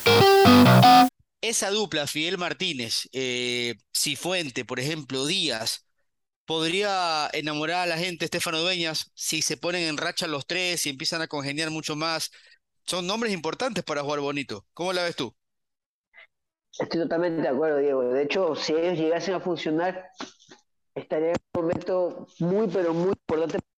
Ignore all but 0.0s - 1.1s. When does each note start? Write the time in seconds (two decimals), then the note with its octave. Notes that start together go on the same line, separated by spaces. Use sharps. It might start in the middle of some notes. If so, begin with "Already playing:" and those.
0.07 G#2 A#4
0.21 G4
0.45 G2 B3
0.66 B1
0.84 C4 F#5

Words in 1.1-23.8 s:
Esa dupla, Fidel Martínez, eh, por ejemplo, Díaz, podría enamorar a la gente, Estefano Dueñas, si se ponen en racha los tres y empiezan a congeniar mucho más. Son nombres importantes para jugar bonito. ¿Cómo la ves tú? Estoy totalmente de acuerdo, Diego. De hecho, si ellos llegasen a funcionar, estaría en un momento muy, pero muy importante.